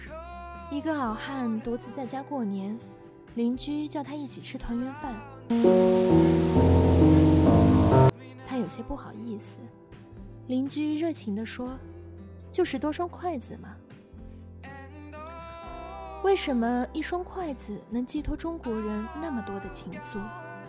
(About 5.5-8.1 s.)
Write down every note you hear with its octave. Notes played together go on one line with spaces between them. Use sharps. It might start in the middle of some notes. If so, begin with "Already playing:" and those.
Already playing: A#3
F#3
E2
F1
D#3
G#1
C3